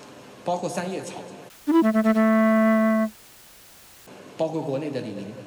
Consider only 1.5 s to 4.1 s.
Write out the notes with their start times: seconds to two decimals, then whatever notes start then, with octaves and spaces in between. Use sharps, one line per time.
1.67 D4
1.73 E4
1.83 A3
1.94 A3
2.04 A3
2.15 A3